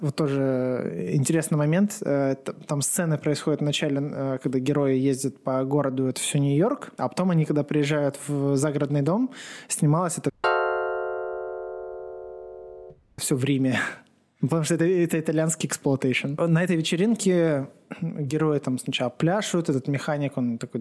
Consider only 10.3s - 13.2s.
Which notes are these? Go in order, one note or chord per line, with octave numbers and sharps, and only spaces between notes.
F#4 A4 C5 D#5 F5 F6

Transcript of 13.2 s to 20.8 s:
все в Риме. Потому что это, это итальянский exploitation. На этой вечеринке герои там сначала пляшут, этот механик, он такой